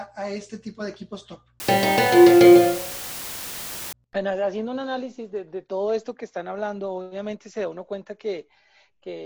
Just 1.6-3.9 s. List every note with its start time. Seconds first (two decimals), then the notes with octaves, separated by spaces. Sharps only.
1.68 G3
1.83 D#4
1.98 B3
2.12 F3
2.26 F3
2.41 F3
2.55 F3